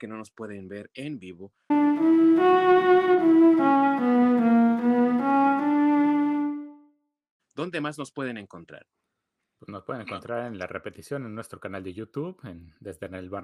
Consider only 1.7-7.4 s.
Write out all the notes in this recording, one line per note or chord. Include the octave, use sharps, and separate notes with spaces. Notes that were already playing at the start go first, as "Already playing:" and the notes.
Already playing: D4
E4
F#4
E4
C#4
B3
A#3
B3
C#4
D4